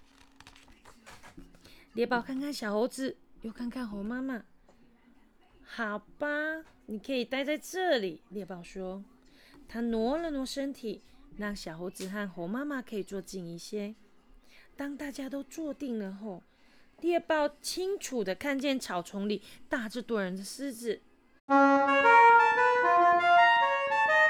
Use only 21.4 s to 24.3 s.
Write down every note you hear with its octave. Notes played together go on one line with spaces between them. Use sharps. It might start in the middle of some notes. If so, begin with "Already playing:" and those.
C#4
C#5
A#4
A5
B4
F4
F4
F5
A#5
C#5
A5
D#5